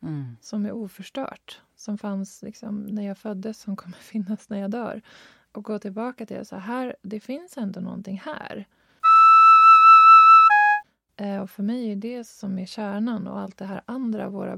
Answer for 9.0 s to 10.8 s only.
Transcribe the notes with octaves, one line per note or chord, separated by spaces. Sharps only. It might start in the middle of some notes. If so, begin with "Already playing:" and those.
E6
G#5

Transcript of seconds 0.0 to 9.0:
Mm. som är oförstört. Som fanns liksom när jag föddes, som kommer finnas när jag dör. Och gå tillbaka till det, så här, det finns ändå någonting här.